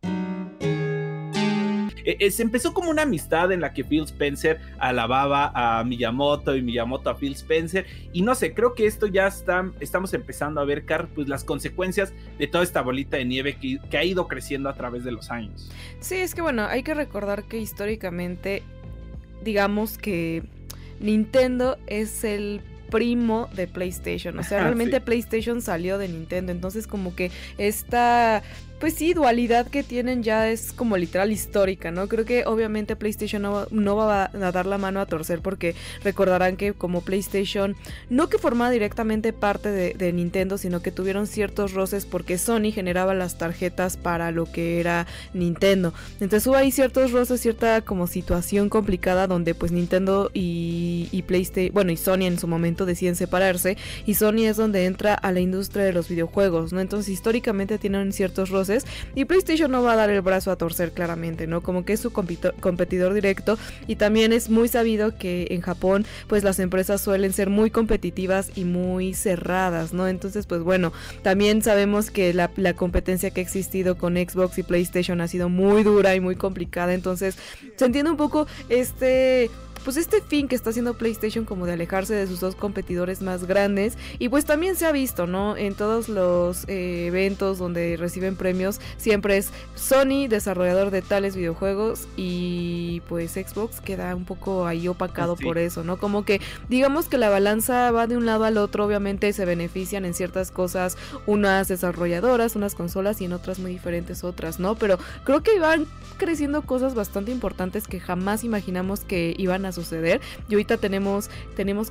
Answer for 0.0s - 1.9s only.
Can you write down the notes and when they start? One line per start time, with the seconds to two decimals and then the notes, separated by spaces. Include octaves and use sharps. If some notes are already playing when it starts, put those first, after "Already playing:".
0.03 F#3 G3 D#4
0.61 D#3 G#4 C#5
1.33 G#3 G4 A5